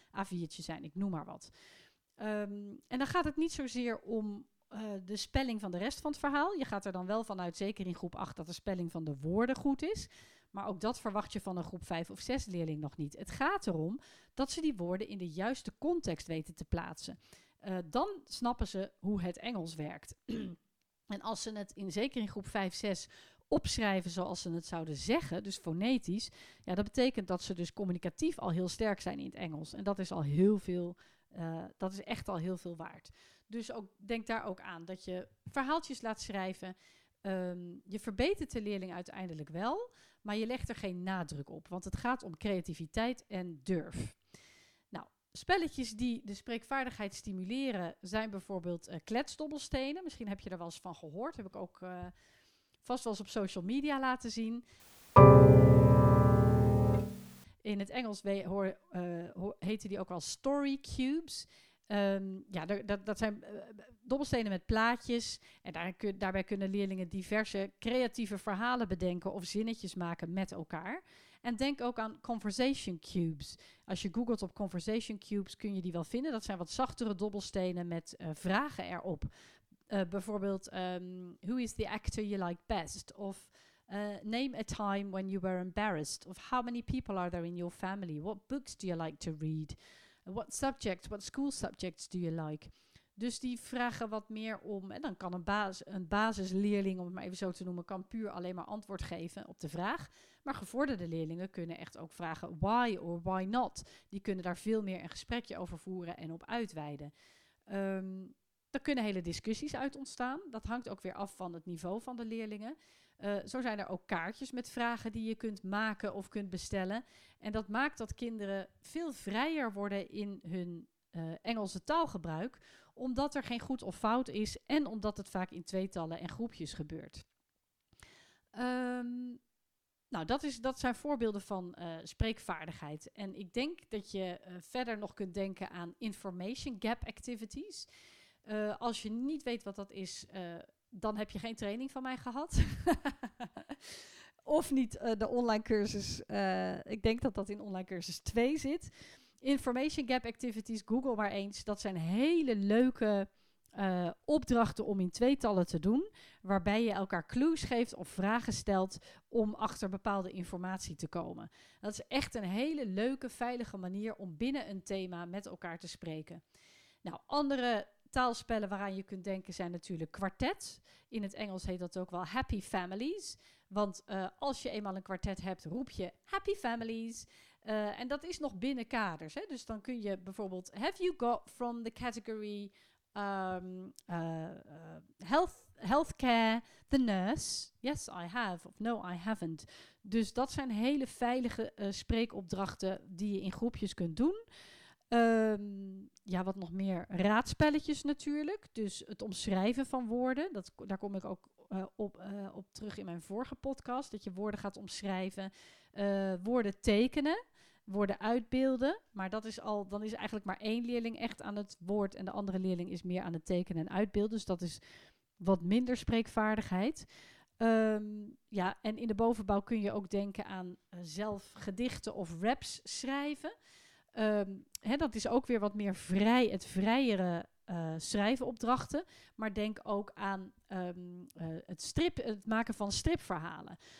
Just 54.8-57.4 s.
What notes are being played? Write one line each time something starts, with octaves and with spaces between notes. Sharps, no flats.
D#1 C3 G#4 D5 B5 D6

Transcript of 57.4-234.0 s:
In het Engels hoor, heten die ook wel story cubes. Um, ja, dat, dat zijn uh, dobbelstenen met plaatjes. En daar kun, daarbij kunnen leerlingen diverse creatieve verhalen bedenken of zinnetjes maken met elkaar. En denk ook aan conversation cubes. Als je googelt op conversation cubes kun je die wel vinden. Dat zijn wat zachtere dobbelstenen met uh, vragen erop. Uh, bijvoorbeeld, um, who is the actor you like best? Of name a time when you were embarrassed. Of how many people are there in your family? What books do you like to read? What subjects, what school subjects do you like? Dus die vragen wat meer om. En dan kan een, basis, een basisleerling, om het maar even zo te noemen, kan puur alleen maar antwoord geven op de vraag. Maar gevorderde leerlingen kunnen echt ook vragen why or why not. Die kunnen daar veel meer een gesprekje over voeren en op uitweiden. Um, er kunnen hele discussies uit ontstaan. Dat hangt ook weer af van het niveau van de leerlingen. Uh, zo zijn er ook kaartjes met vragen die je kunt maken of kunt bestellen. En dat maakt dat kinderen veel vrijer worden in hun uh, Engelse taalgebruik, omdat er geen goed of fout is en omdat het vaak in tweetallen en groepjes gebeurt. Um, nou, dat, is, dat zijn voorbeelden van uh, spreekvaardigheid. En ik denk dat je verder nog kunt denken aan information gap activities. Uh, als je niet weet wat dat is, dan heb je geen training van mij gehad. of niet de online cursus. ik denk dat dat in online cursus 2 zit. Information gap activities, Google maar eens. Dat zijn hele leuke opdrachten om in tweetallen te doen, waarbij je elkaar clues geeft of vragen stelt om achter bepaalde informatie te komen. Dat is echt een hele leuke, veilige manier om binnen een thema met elkaar te spreken. Nou, andere taalspellen waaraan je kunt denken zijn natuurlijk kwartet. In het Engels heet dat ook wel happy families. Want uh, als je eenmaal een kwartet hebt, roep je happy families. Uh, en dat is nog binnen kaders. Hè? Dus dan kun je bijvoorbeeld, have you got from the category um, uh, health, healthcare, the nurse. Yes, I have. Of no, I haven't. Dus dat zijn hele veilige spreekopdrachten die je in groepjes kunt doen. Um, ja, wat nog meer? Raadspelletjes natuurlijk. Dus het omschrijven van woorden. Dat, daar kom ik ook uh, op, uh, op terug in mijn vorige podcast. Dat je woorden gaat omschrijven. Uh, woorden tekenen worden uitbeelden. Maar dat is al, dan is eigenlijk maar één leerling echt aan het woord en de andere leerling is meer aan het tekenen en uitbeelden. Dus dat is wat minder spreekvaardigheid. Um, ja, en in de bovenbouw kun je ook denken aan zelf gedichten of raps schrijven. Um, hè, dat is ook weer wat meer vrij, het vrijere uh, schrijvenopdrachten. Maar denk ook aan um, uh, het, strip, het maken van stripverhalen.